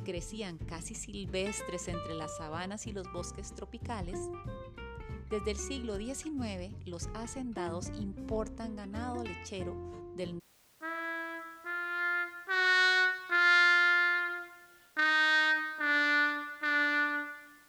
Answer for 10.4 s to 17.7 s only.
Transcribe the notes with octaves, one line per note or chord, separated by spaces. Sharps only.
E4
F4
F#4
F4
D#4
D4
D4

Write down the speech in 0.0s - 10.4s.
crecían casi silvestres entre las sabanas y los bosques tropicales, desde el siglo XIX los hacendados importan ganado lechero del